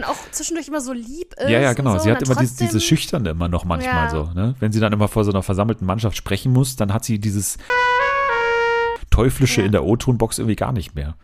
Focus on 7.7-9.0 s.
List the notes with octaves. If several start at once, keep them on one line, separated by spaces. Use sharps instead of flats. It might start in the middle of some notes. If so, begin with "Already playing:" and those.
Already playing: B4
C#5
A#4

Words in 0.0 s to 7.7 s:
dann auch zwischendurch immer so lieb ist. ja, ja, genau. So, sie hat immer trotzdem- diese Schüchterne immer noch manchmal Ja. so. Ne? Wenn sie dann immer vor so einer versammelten Mannschaft sprechen muss, dann hat sie dieses